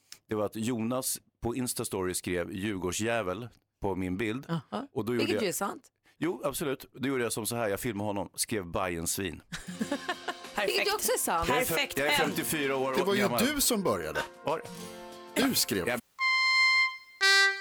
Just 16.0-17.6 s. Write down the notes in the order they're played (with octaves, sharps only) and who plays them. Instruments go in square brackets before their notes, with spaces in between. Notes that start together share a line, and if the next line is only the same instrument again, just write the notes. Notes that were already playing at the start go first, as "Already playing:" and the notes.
[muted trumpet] C6
G4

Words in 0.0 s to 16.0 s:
Det var att Jonas på Instastory skrev Djurgårdsjävel på min bild. Och då gjorde Vilket jag, ju är sant. Jo, absolut. Då gjorde jag som så här, jag filmade honom, skrev Bajensvin. Vilket ju också är sant. Jag är, Perfekt jag är hem. 54 år Det var ju gammal. du som började. Var det? Du skrev Jag först.